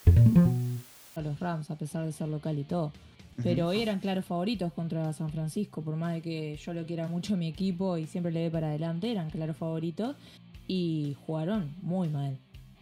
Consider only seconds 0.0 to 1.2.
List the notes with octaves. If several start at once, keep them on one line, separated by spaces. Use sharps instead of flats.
F2
A#2
A3
F3
B2